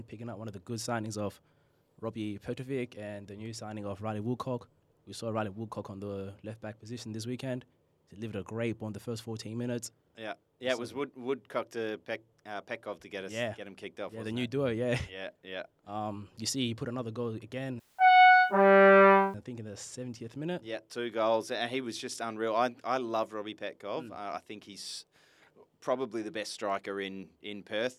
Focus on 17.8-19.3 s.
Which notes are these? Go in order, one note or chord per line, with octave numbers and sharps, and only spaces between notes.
F#5
G3